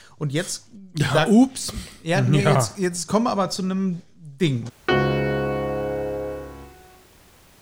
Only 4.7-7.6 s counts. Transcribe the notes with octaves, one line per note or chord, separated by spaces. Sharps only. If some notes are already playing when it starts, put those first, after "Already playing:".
C#2 G#2 F#4 F#7 G7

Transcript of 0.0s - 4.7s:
Und jetzt. Ja, ups. Ja, nee, Ja. Jetzt, jetzt kommen wir aber zu einem Ding.